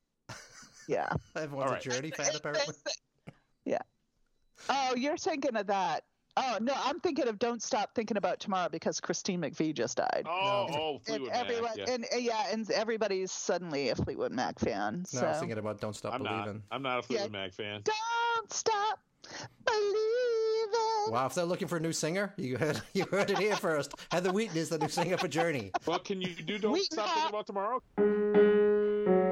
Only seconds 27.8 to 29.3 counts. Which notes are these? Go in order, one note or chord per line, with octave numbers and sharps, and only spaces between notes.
G#3
G#3
F#3